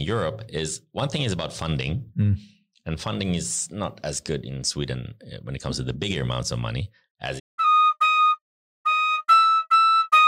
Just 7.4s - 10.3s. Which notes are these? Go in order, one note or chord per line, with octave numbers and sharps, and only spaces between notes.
E6
D#6
D#6
D#6
E6
E6
D#6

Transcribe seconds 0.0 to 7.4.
in europe is one thing is about funding mm. and funding is not as good in sweden uh, when it comes to the bigger amounts of money as